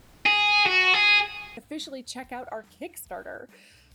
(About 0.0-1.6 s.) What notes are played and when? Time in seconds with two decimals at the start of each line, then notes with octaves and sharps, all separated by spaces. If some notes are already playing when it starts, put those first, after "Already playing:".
0.26 G#4
0.66 F#4
0.93 G#4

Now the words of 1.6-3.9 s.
officially check out our Kickstarter.